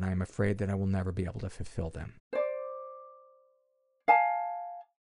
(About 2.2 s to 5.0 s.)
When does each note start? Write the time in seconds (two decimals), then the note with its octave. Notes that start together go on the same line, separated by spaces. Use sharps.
2.33 C5 D5
4.08 F5 G#5 A5